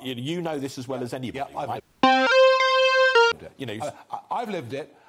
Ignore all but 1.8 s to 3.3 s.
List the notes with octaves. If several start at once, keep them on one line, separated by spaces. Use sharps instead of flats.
C4
A#4
C5
C5
A#4